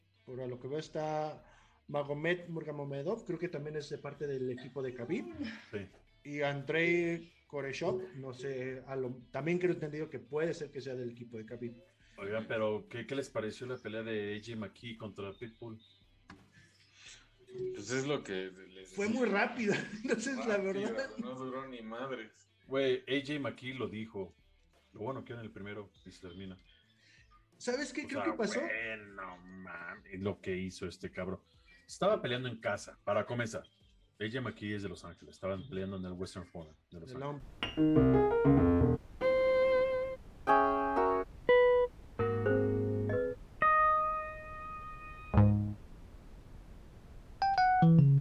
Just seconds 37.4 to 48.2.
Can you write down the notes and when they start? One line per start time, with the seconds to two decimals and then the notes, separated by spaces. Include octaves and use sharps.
37.63 F7
37.77 D#3
37.96 C2
38.14 G#4
38.31 A#4
38.45 C#2
38.57 F2
38.80 E1
39.22 C5
40.47 C#4 G#4 E5 G5
40.96 F#4 A#4 E5
41.49 B4
42.19 G#2 A#3 F#4 A#4
42.46 C4 G#4 C5
43.09 B4 D#5
43.62 D#5
45.33 C#2 G#2
47.42 G5
47.58 F#5
47.82 E3
47.99 C#3